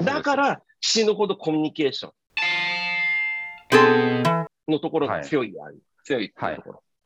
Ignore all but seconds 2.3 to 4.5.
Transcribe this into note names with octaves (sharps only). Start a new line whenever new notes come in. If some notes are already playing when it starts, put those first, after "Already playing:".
F5 A5
B2 C4 G#4 A4
E3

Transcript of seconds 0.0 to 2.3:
だから、死ぬほどコミュニケーショ